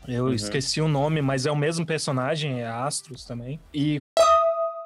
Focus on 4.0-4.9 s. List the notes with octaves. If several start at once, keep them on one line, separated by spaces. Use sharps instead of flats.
E5 D#6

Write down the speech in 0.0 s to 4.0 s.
Eu uhum. esqueci o nome, mas é o mesmo personagem, é Astros também. E